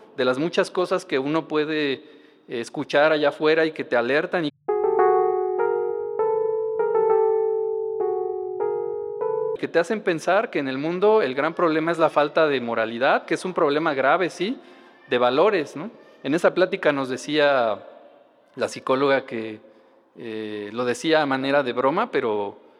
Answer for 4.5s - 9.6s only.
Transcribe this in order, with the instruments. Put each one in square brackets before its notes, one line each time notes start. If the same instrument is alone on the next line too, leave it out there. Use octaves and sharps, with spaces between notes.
[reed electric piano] F#4 G#4
G4 A4
F#4 G#4
G#4 A#4
A4 B4
G#4 A#4
G4 A4
G4 A4
F#4 G#4
G#4 A#4
A4 B4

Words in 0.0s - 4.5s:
de las muchas cosas que uno puede escuchar allá afuera y que te alertan y